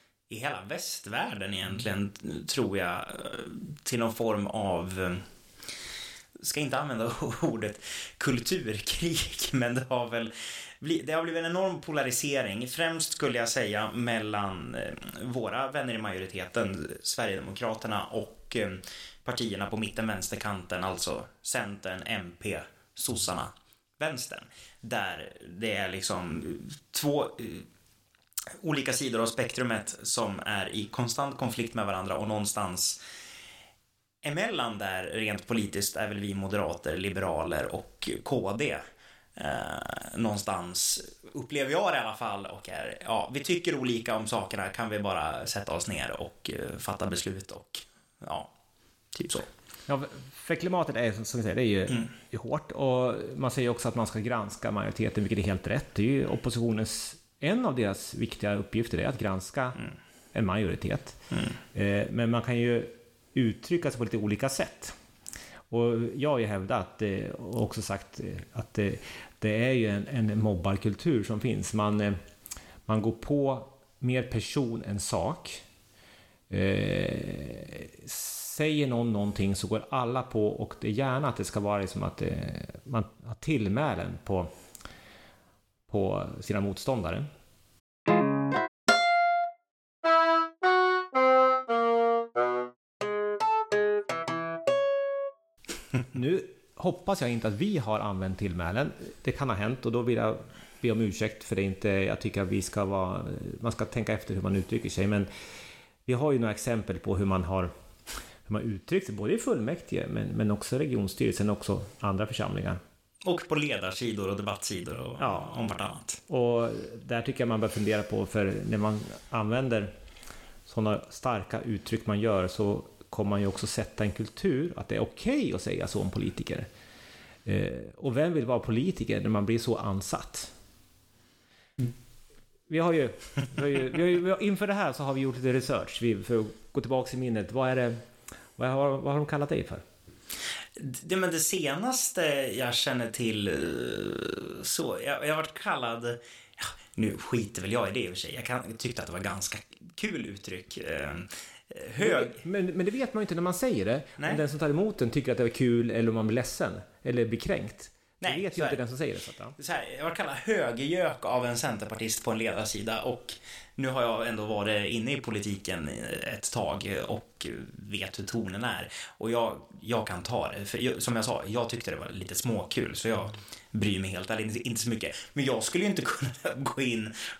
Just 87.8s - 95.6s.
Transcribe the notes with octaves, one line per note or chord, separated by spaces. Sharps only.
E3 G#3 F4
C#3
E4 F#4 C5
F5
E4
F#4
C4
A#3
B2
G#3
A4
G#3
E3
E3
C#5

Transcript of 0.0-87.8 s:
i hela västvärlden egentligen, tror jag, till någon form av ska inte använda ordet kulturkrig, men det har väl det har blivit en enorm polarisering, främst skulle jag säga mellan eh, våra vänner i majoriteten, Sverigedemokraterna och eh, partierna på mitten-vänsterkanten, alltså Centern, MP, sossarna, vänstern. Där det är liksom eh, två olika sidor av spektrumet som är i konstant konflikt med varandra och någonstans emellan där rent politiskt är väl vi moderater, liberaler och KD. Eh, någonstans upplever jag det i alla fall och är, ja, vi tycker olika om sakerna, kan vi bara sätta oss ner och eh, fatta beslut och ja, typ så. Ja, för klimatet är som vi säger, det är ju är hårt och man säger också att man ska granska majoriteten, vilket är helt rätt. Det är ju oppositionens, en av deras viktiga uppgifter är att granska en majoritet. Eh, Men man kan ju uttrycka sig på lite olika sätt. Och jag har ju hävdat eh, och också sagt eh, att det, det är ju en, en mobbarkultur som finns. Man, eh, man går på mer person än sak. Eh, säger någon någonting så går alla på och det är gärna att det ska vara liksom att eh, man har tillmälen på, på sina motståndare.